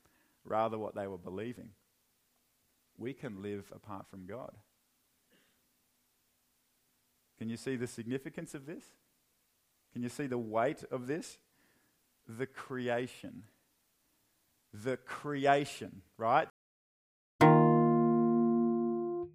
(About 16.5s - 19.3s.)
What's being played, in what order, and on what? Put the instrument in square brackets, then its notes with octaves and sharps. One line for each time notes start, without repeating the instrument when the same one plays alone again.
[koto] D#3 [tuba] A#3 [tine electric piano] F4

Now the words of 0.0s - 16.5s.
rather, what they were believing. We can live apart from God. Can you see the significance of this? Can you see the weight of this? the creation. The creation, right?